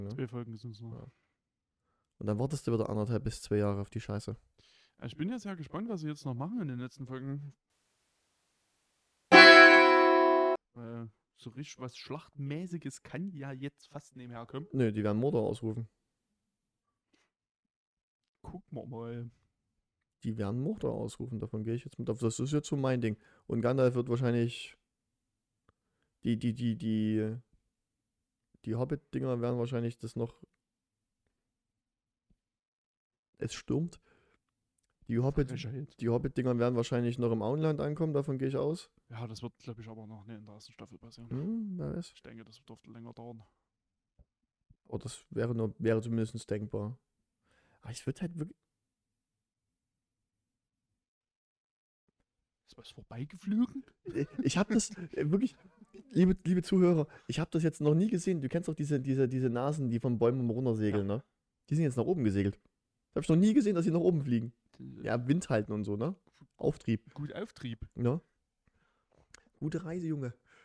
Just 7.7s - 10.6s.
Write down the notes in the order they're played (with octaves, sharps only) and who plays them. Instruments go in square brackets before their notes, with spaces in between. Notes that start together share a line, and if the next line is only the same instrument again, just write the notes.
[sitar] C4 E4 F#4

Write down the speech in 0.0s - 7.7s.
Ne? Zwei Folgen sind es noch. Ja. Und dann wartest du wieder anderthalb bis zwei Jahre auf die Scheiße. Ja, Ich bin jetzt sehr gespannt, was sie jetzt noch machen in den letzten Folgen.